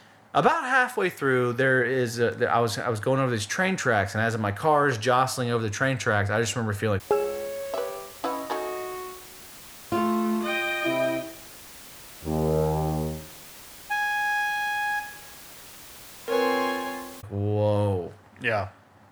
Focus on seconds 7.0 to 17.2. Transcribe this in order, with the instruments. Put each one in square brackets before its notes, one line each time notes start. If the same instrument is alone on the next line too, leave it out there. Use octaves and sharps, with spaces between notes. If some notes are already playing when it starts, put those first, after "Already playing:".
[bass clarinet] C#2 [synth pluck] G#4 E6 E7 [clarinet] C#5
[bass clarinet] G4 [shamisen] B4 E5
[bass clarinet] C#4 [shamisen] E4 B4 F#5 [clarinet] D#5
[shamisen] A3 C#4 D#4 [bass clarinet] F#4
[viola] A3 [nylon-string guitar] F4
[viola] D#5 G5
[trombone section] C3 E4
[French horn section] D#2
[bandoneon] G#5
[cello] C4 F4 [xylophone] A#4 B4 [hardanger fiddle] C#5 G#5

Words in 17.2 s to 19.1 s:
like whoa, Yeah.